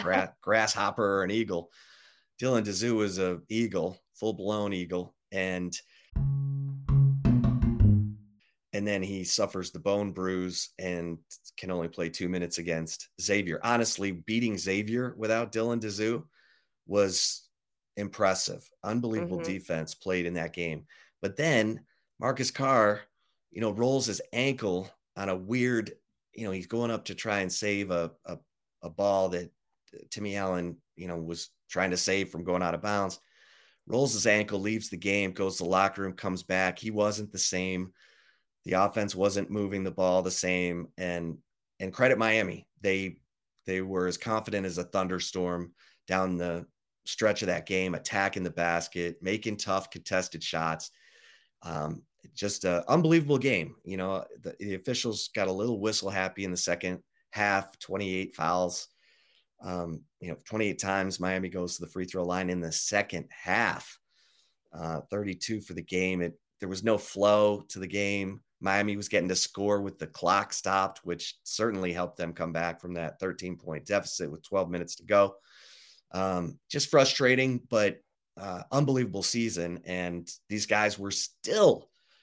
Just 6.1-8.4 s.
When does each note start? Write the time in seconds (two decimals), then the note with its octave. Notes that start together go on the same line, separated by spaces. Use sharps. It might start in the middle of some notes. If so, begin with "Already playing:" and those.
6.16 C#3
6.89 C#3
7.25 B2
7.44 B2
7.62 A#2
7.80 G#2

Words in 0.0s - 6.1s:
a gra- grasshopper or an eagle. Dylan Disu is a eagle, full blown eagle, and